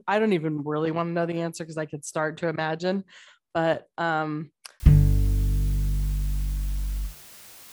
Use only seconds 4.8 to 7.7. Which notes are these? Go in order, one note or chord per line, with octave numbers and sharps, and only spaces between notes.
G1 D3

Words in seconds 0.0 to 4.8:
I don't even really want to know the answer because I could start to imagine. But um,